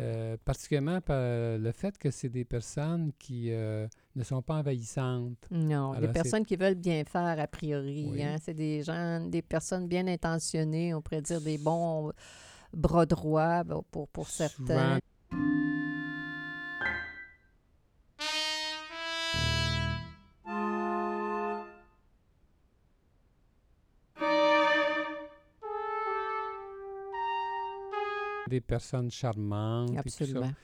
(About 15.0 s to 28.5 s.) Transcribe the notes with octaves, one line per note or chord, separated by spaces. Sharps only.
D#3 E3 C4 D4 F4
G6 B6
D#4
E4
D#1
G#3 F4 A5
D#4 D5
G#4 A4
G4
A#5
G#4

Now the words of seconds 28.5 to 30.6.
des personnes charmantes. Absolument.